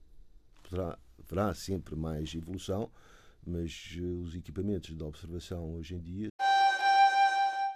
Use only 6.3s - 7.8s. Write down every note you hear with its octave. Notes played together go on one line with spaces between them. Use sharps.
G5
G5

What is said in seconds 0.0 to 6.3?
poderá, haverá sempre mais evolução, mas uh, os equipamentos de observação hoje em dia